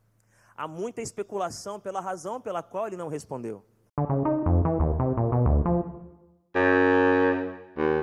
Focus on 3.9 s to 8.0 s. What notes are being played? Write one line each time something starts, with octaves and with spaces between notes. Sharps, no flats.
D3
C#3
D#4
F2
E3
D#2
C3
A#2
B2
D2
F3
F#2
D#2